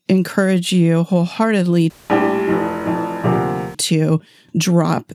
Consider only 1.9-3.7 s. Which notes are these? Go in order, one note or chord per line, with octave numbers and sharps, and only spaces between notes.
A#1 A2 G3 D4 G4
F1 F2 E3
F1 F2 E3
D2 C3 F3 A#3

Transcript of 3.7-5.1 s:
to drop